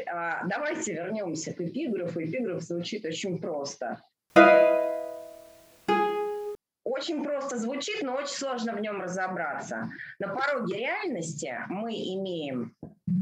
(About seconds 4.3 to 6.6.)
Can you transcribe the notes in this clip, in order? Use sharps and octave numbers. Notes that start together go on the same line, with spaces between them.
E4 B4 D#5 F5
G#4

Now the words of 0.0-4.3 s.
А давайте вернемся к эпиграфу. Эпиграф звучит очень просто.